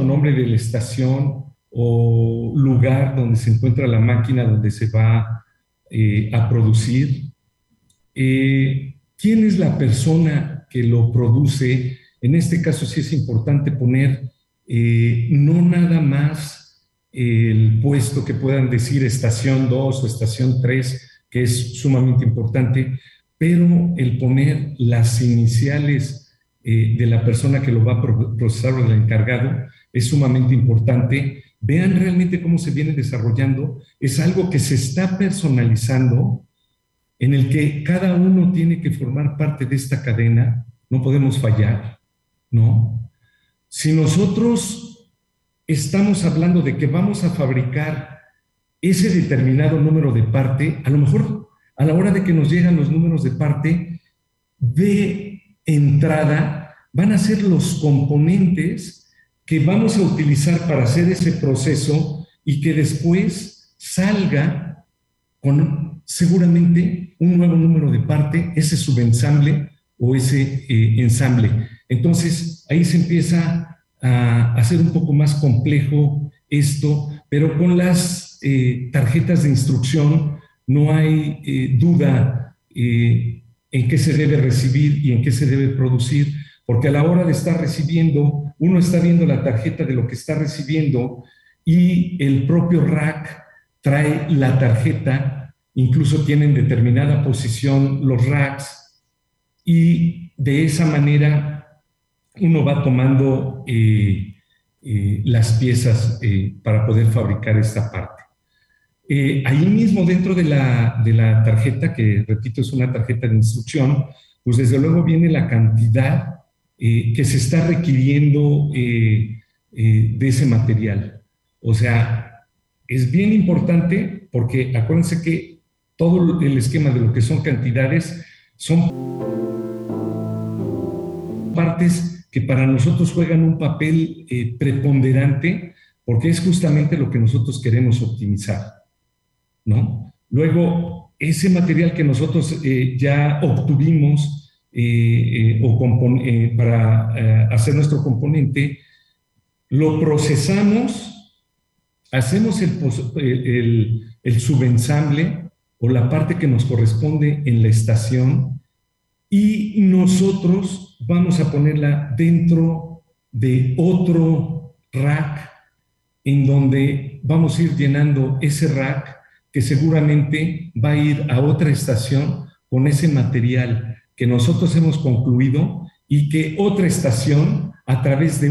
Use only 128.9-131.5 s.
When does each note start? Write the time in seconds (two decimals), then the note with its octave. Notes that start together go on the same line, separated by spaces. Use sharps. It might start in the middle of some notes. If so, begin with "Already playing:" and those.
Already playing: C3 F3 C4
129.19 A#2 A3 E4 A4 C5
129.89 A2 E3 A3 E4
130.59 F2 E3 G3
131.29 A2 E3 A3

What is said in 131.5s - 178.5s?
partes que para nosotros juegan un papel eh, preponderante porque es justamente lo que nosotros queremos optimizar, ¿no? Luego, ese material que nosotros eh, ya obtuvimos eh, o para hacer nuestro componente, lo procesamos, hacemos el, el subensamble o la parte que nos corresponde en la estación y nosotros vamos a ponerla dentro de otro rack en donde vamos a ir llenando ese rack que seguramente va a ir a otra estación con ese material que nosotros hemos concluido y que otra estación a través de